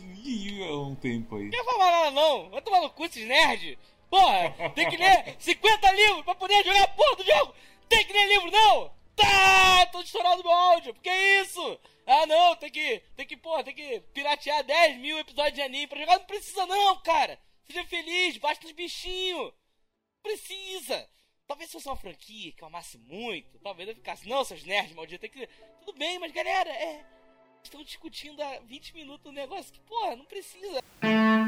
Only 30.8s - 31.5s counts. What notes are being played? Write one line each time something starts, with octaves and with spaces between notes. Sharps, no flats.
A3